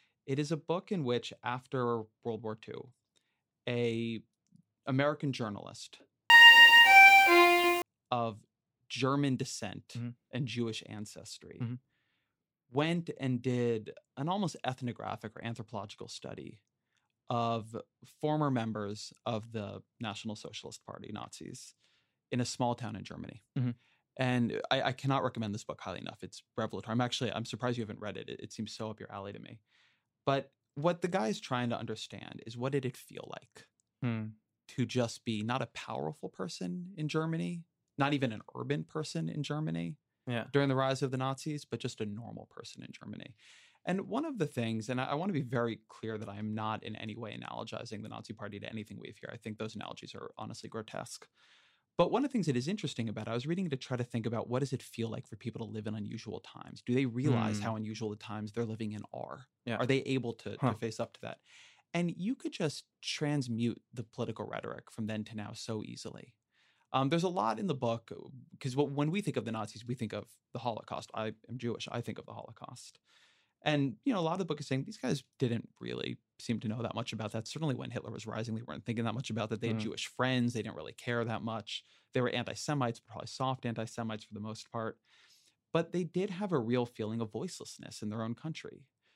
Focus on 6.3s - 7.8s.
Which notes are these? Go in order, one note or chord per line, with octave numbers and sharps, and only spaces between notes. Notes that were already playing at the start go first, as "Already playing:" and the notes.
Already playing: A#5
G5
F4